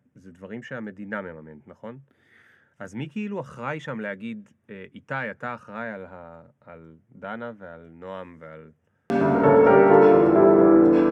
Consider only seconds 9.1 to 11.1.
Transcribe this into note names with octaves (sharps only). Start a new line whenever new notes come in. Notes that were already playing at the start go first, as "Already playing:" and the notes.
Already playing: C#3 G3 A#3 D4
D2
A#4
D2 A4 C#5
G3 G4 A#4
D3 F4 A4
E2
G3 E4 G4
E2
D3